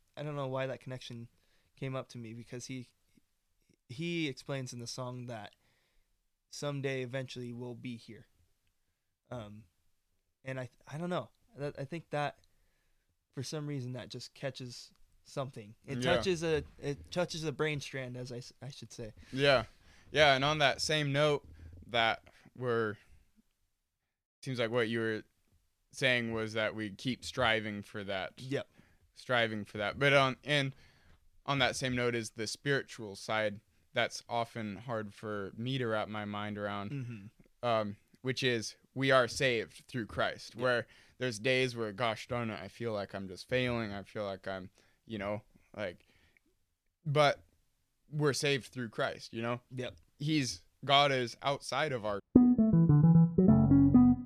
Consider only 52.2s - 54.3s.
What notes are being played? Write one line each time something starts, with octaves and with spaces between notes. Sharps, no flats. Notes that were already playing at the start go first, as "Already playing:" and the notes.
B3
A3
E3
D3
E3
E3
F#3
F#1 E2 C#3 A3
C#4
B3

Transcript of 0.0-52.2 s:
I don't know why that connection came up to me because he he explains in the song that someday eventually we'll be here. Um and I I don't know. I think that for some reason that just catches something. It Yeah. touches a it touches a brain strand, as I I should say. Yeah. Yeah, and on that same note that we're seems like what you were saying was that we keep striving for that. Yep. Striving for that. But on and on that same note is the spiritual side that's often hard for me to wrap my mind around. Mm-hmm. Um, which is we are saved through Christ. Where there's days where gosh darn it, I feel like I'm just failing. I feel like I'm, you know, like but we're saved through Christ, you know? Yep. he's God is outside of our